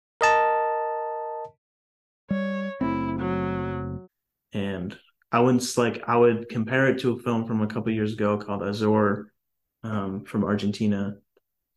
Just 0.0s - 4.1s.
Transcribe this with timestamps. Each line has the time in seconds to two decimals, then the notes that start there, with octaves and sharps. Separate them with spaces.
0.21 A#4 D#5 A5
2.30 G3 C#5
2.81 F#1 A3 C4 E4
3.19 F#3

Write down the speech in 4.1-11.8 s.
and i wouldn't like i would compare it to a film from a couple years ago called azor um from argentina